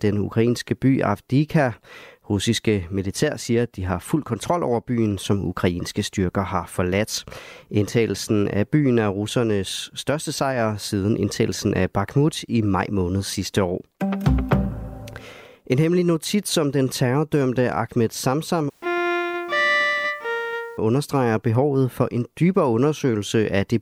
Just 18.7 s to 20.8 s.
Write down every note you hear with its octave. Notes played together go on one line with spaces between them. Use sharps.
F4
D5 B6
A#4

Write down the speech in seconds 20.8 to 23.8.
understreger behovet for en dybere undersøgelse af det